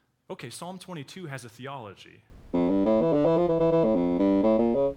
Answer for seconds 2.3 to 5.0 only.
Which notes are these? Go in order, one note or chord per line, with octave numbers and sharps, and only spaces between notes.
F2
G2
A2
E3
D3
E3
F3
E3
E3
E3
A2
F2
G2
A2
A#2
C#3